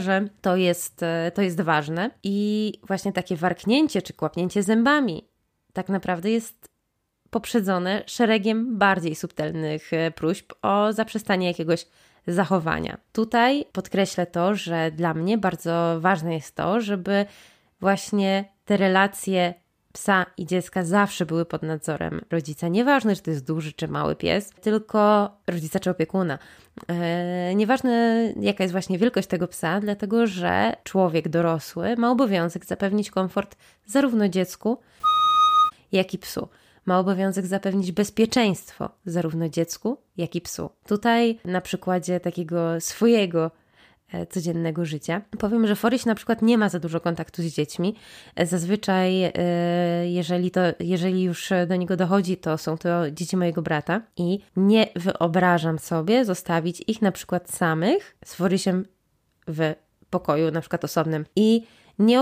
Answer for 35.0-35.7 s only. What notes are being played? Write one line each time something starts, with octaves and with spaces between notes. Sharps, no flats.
D#6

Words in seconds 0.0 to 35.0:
że to jest, e, to jest ważne i właśnie takie warknięcie czy kłapnięcie zębami tak naprawdę jest poprzedzone szeregiem bardziej subtelnych e, próśb o zaprzestanie jakiegoś zachowania. Tutaj podkreślę to, że dla mnie bardzo ważne jest to, żeby właśnie te relacje psa i dziecka zawsze były pod nadzorem rodzica. Nieważne, czy to jest duży czy mały pies, tylko rodzica czy opiekuna. Eee, nieważne, jaka jest właśnie wielkość tego psa, dlatego że człowiek dorosły ma obowiązek zapewnić komfort zarówno dziecku,